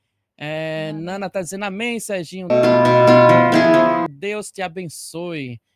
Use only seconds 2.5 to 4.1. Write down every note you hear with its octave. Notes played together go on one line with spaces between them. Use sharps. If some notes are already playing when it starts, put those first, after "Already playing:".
Already playing: B2 A3
B3 F4
B2
B3 F4
F3
B3 E4 G#4
F3